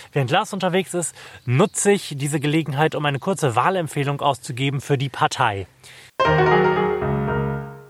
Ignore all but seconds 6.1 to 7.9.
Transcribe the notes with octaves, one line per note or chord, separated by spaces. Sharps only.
C5
D#2 A#4
F#4
A#4
F#3 G#4
A#4
F#3 G#4
C#2
C#2 A#4